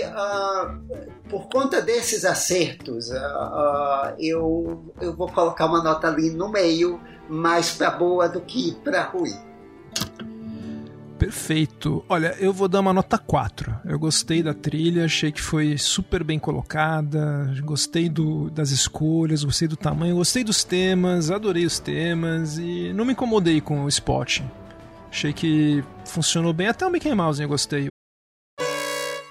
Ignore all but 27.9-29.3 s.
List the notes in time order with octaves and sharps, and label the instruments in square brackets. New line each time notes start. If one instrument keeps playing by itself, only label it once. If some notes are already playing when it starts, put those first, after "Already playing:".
[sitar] D3 B4 [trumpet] C#5